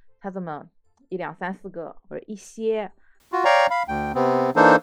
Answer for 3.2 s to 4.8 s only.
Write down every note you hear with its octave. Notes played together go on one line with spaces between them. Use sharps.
F4 F#4
C#5 D5 F5 G5 A#5 C#6
F5 B5
D2 G5
C3 B3 C4
E3 A#3 D4 D#4 A4 C5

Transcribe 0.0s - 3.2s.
他这么一两三四个或者一些。